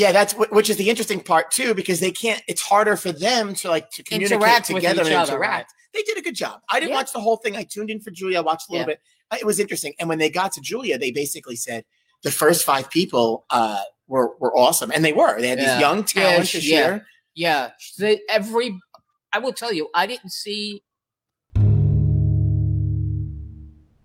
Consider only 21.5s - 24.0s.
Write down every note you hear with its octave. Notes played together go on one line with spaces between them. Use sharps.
D2 G#2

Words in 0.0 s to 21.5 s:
Yeah, that's wh- which is the interesting part too, because they can't. It's harder for them to like to communicate Interact with together each and other, interact. They did a good job. I didn't Yeah. watch the whole thing. I tuned in for Julia. I watched a little Yeah. bit. Uh, It was interesting. And when they got to Julia, they basically said the first five people uh, were were awesome, and they were. They had Yeah. these young talents Yeah, this yeah. year. Yeah, the, every I will tell you, I didn't see,